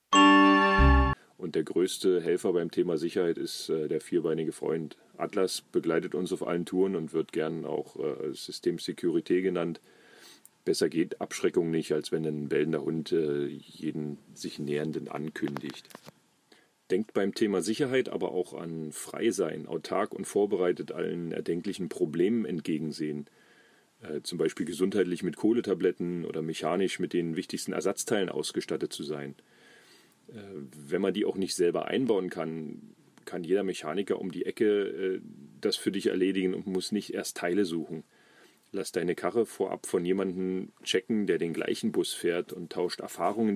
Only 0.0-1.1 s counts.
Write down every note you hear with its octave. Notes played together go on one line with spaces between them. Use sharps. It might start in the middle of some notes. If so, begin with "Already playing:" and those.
G3 D4 A5 C#6 F7
C2 C#4